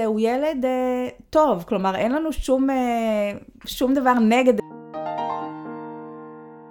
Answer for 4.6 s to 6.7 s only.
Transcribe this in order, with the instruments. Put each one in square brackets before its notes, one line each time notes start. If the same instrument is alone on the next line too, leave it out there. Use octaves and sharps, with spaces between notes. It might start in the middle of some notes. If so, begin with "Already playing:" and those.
Already playing: [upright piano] D#3 A#5
A#3
D#3 D#5 G5
F5 A5
A#3 G5 A#5
A5 C6
D#3
A#3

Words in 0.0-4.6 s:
הוא ילד אה, טוב, כלומר אין לנו שום, אה, שום דבר נגד